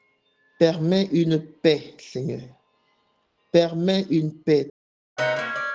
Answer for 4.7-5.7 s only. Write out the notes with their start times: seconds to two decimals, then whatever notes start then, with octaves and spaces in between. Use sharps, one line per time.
5.18 C3 B3 D#4 F#5
5.36 B2 A#3 C#4
5.56 D5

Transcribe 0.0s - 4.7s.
Permets une paix, Seigneur. Permets une paix.